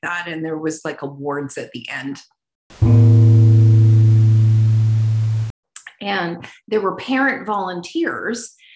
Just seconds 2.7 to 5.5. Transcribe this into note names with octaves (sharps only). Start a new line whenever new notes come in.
A2 B3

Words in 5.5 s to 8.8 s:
And there were parent volunteers